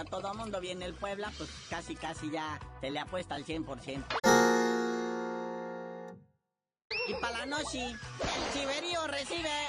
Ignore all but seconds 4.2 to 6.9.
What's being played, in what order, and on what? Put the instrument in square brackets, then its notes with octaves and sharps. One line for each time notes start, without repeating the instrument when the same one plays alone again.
[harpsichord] F3 A#3 F#4 G#4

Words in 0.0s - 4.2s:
a todo mundo. Viene el Puebla, pues casi casi ya se le apuesta al 100%.